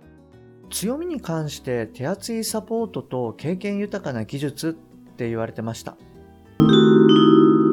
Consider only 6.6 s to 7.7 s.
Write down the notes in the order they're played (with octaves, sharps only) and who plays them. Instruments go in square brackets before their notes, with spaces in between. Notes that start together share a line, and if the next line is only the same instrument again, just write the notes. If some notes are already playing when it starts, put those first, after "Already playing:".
Already playing: [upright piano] D#3 A3 [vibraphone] C4 D#4 E4
[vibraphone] G4
F#4
D#4
E4